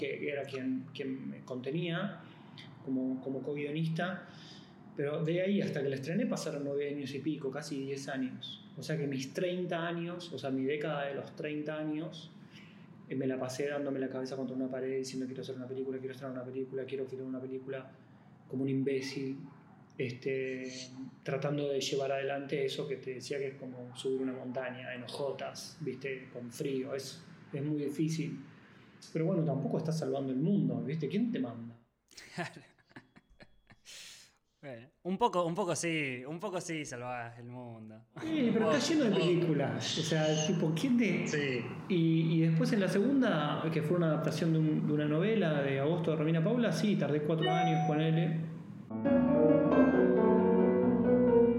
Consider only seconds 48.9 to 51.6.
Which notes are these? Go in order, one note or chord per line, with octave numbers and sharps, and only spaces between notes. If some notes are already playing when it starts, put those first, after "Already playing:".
Already playing: A2
E2 C#4 C#5
D4 D5
D#3
C#4 C#5
E2
C4 C5
F#3 B3 B4
A3 A4
F#2
A#3 A#4
F#3
B3 B4
B1 A#3 A#4
B3 B4
B1
A#3 A#4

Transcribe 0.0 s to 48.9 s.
que era quien, quien me contenía como, como co-guionista, pero de ahí hasta que la estrené pasaron nueve años y pico, casi diez años. O sea que mis 30 años, o sea, mi década de los 30 años, eh, me la pasé dándome la cabeza contra una pared diciendo quiero hacer una película, quiero estrenar una película, quiero filmar una película como un imbécil, este, tratando de llevar adelante eso que te decía que es como subir una montaña en hojotas, viste, con frío, es, es muy difícil. Pero bueno, tampoco estás salvando el mundo, ¿viste? ¿Quién te manda? un poco, un poco sí, un poco sí salvás el mundo. Sí, pero está lleno de películas. O sea, tipo, ¿quién de...? Sí. Y, después en la segunda, que fue una adaptación de, una novela de Agosto de Romina Paula, sí, tardé cuatro años con él.